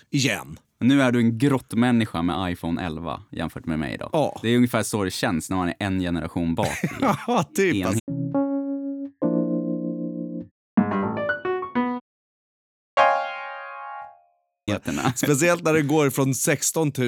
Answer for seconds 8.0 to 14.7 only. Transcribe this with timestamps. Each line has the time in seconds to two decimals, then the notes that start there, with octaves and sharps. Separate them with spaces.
8.08 C3 E3 C#4
8.34 C#4
9.22 F3 A#3 D4 E4 C5
10.77 G#2
10.91 G2
11.02 A1
11.17 D5
11.29 F#6
11.45 F#4
11.62 C#6
11.75 B3
12.97 C#5 D#5 F5 G5 G#5 C6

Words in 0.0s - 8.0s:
Igen. Nu är du en grottmänniska med iPhone 11 jämfört med mig då. Ja. Det är ungefär så det känns när man är en generation bak i Ja, typ alltså.